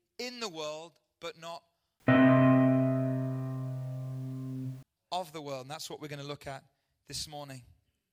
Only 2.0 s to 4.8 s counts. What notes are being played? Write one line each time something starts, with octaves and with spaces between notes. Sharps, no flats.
C3 C4 B4 D#5 E5